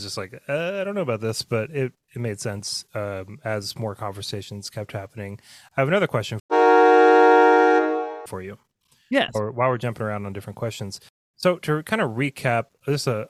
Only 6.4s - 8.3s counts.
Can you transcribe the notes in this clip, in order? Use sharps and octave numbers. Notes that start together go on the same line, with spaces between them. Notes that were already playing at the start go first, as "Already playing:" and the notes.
D#4 F#4 G#4 A#4